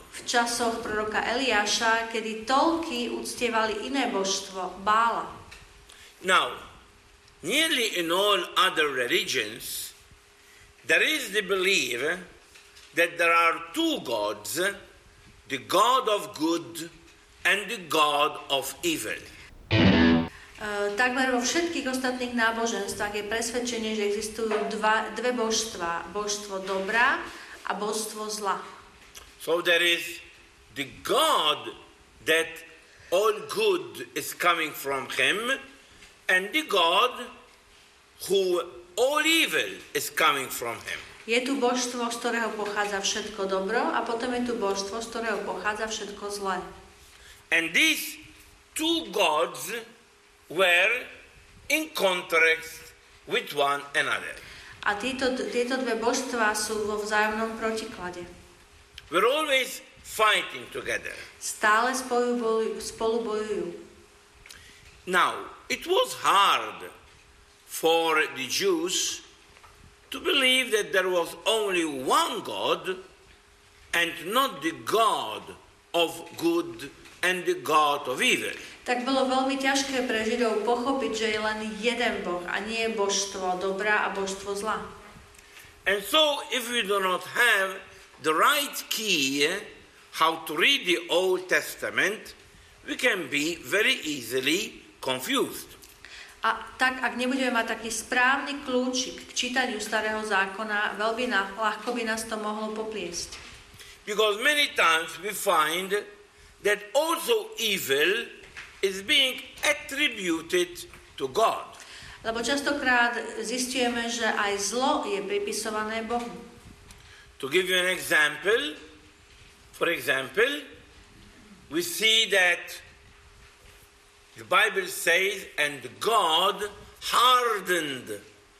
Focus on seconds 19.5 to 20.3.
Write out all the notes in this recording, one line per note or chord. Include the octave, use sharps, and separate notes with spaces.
A2
E2
G2
E2